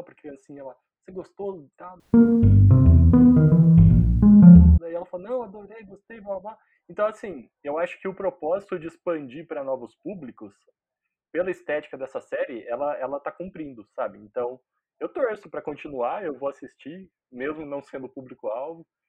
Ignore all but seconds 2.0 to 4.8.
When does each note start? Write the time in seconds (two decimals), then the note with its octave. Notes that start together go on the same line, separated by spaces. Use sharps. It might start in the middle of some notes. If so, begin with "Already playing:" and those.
2.14 A#3
2.43 G1
2.71 C3
2.86 E2
3.13 B3
3.36 D#3
3.52 E3
3.78 G1
3.90 A#1
4.22 G#3
4.42 F3
4.55 D#2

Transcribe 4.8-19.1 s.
Daí ela falou, não, adorei, gostei, blá blá. Então, assim, eu acho que o propósito de expandir para novos públicos, pela estética dessa série, ela, ela tá cumprindo, sabe? Então, eu torço para continuar, eu vou assistir, mesmo não sendo público-alvo,